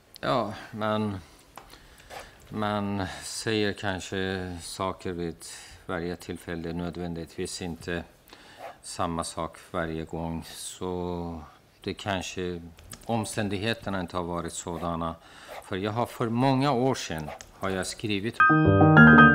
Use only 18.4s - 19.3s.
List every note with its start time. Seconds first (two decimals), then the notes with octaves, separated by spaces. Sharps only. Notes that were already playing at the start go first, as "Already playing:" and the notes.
Already playing: D#6 G6
18.49 D#3
18.65 G2
18.81 D#3
18.97 D#2 F6 G#6
19.07 D#6 G6
19.13 D3
19.18 D#6 G6